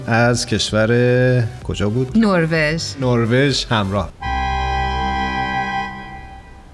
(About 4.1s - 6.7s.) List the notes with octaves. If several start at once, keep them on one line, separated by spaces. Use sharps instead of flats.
C2 G5 G#5 B5 C6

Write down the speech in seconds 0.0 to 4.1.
از کشور کجا بود؟ نروژ. نروژ همراه